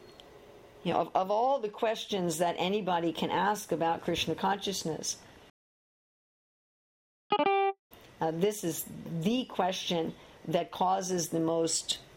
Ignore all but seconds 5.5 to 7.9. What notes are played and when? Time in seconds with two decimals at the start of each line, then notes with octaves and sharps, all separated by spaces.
7.32 G#4
7.39 D4
7.46 G4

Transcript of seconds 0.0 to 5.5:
You know, of, of all the questions that anybody can ask about Krishna consciousness,